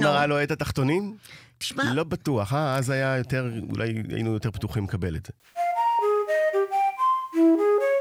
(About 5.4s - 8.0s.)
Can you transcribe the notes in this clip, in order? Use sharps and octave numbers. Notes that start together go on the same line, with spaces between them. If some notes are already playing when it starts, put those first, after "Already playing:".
F5
A#5
G#4
D#5
G4
G5
C6
E4
G#4
C#5